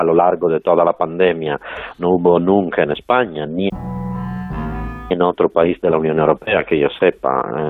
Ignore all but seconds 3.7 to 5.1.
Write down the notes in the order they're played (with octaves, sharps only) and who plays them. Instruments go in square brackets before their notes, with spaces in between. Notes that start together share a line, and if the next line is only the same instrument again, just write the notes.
[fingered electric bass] E1 F#3 [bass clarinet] E3
[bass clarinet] D3
[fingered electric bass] A1 D#3 [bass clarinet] D#2
[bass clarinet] B3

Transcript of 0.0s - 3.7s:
lo largo de toda la pandemia no hubo nunca en España ni